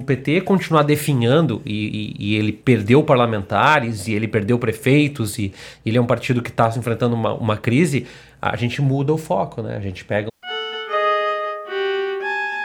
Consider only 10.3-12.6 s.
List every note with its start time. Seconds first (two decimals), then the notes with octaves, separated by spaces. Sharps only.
10.45 A4 F#5
10.88 G#4 D#5
11.67 F#4 G4
12.22 G#5 A5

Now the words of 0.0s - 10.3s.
PT continuar definhando e, e, e, ele perdeu parlamentares e ele perdeu prefeitos e ele é um partido que está enfrentando uma, uma crise, a gente muda o foco, né? A gente pega